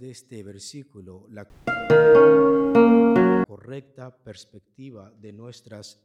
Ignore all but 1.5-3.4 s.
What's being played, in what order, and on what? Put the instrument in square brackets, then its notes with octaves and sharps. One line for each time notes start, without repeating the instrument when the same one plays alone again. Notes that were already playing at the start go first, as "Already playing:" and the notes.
[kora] F5
D#3
C#4
A#3
F#3